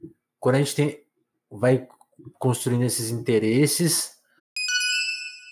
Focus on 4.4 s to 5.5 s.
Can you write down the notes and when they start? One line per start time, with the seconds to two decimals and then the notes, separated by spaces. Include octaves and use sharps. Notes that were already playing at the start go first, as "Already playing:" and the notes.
4.56 D#7
4.68 F#6
4.80 D#7
4.92 E7